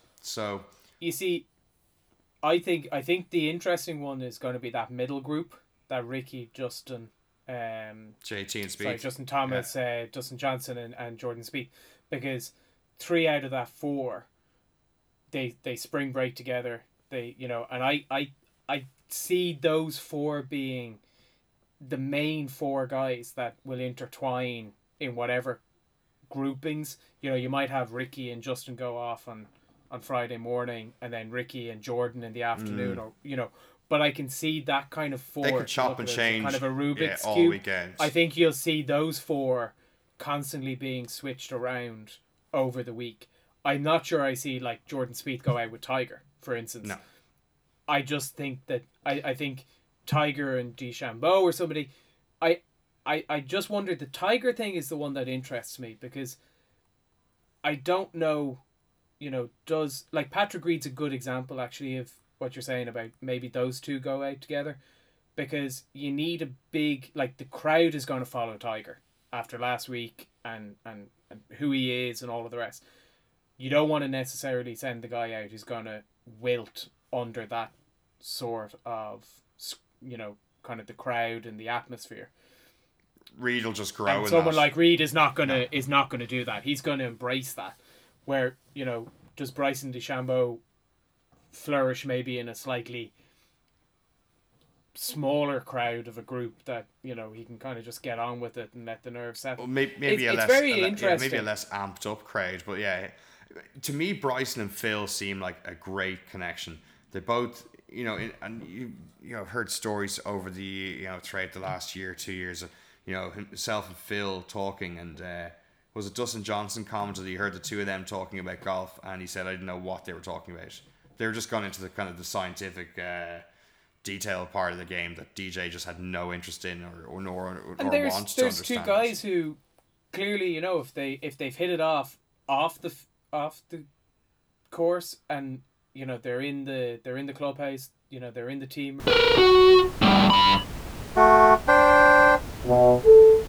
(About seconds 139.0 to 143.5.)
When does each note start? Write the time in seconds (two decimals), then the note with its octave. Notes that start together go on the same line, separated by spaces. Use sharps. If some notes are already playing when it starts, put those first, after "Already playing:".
139.08 A#4 B4
139.38 F#4
140.02 A2 G3
140.30 G2 B5
141.16 A3 F#4
141.68 D4 C5 G5
142.67 B2
143.05 A4